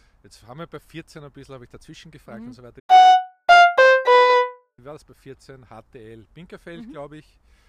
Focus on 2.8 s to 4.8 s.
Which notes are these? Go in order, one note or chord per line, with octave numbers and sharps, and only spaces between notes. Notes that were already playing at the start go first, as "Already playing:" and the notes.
F#5
F5
C5
B4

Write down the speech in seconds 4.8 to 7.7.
Wie war das bei 14? HTL Binkerfeld, mhm. glaube ich.